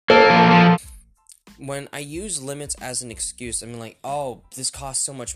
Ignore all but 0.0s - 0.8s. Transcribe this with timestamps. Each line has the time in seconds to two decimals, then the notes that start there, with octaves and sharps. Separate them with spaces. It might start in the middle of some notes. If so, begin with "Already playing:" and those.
0.10 A#3 A4
0.30 F3
0.51 F3